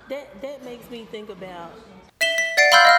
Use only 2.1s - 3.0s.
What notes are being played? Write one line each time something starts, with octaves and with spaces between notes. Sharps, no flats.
E5 B6 E7 G7
B6
D5 F#5 A6 C7 D7
F5 B5 C6 E6 F6 G6
D#5 F5 F6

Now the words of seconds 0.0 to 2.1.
That that makes me think about,